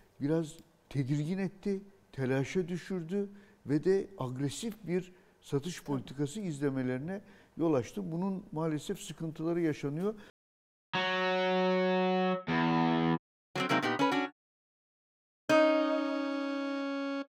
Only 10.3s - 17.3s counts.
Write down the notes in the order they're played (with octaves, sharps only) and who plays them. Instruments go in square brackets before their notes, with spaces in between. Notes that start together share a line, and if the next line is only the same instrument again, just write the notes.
[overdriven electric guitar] F#3
E2
[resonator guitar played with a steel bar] F#3 A#3 C4
C3 F#3 G#3 A#3 C4 D#4
A#2 B3 D#4 G4
C#4 B4
C#4 D4 F#4
[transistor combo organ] C#4 [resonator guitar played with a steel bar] D#4